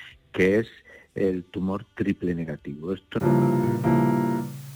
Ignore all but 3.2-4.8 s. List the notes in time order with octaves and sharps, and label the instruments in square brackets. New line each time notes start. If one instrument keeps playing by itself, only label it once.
[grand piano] G2 F3 A#3 E4 [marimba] C#3
[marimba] C3
A#2
[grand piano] G2 F3 A#3 E4 [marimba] C#3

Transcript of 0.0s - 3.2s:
que es el tumor triple negativo. Esto